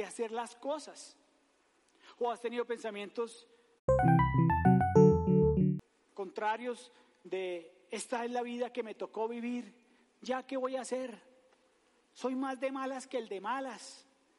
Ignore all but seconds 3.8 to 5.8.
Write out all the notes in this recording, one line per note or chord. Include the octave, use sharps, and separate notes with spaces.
C2 C5
F#5
C3 E3 G5
C2 B5
C3 E3
E2 A5
C3 F#3 F#5
F#2 F#5
D3 F#3 A4
E2
D3 F#3
D2
D3 F#3